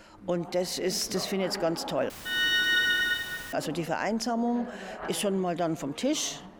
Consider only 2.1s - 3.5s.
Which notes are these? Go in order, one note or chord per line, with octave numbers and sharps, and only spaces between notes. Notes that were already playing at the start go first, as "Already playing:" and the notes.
F#6 A#6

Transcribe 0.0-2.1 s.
Und das ist, das finde ich jetzt ganz toll.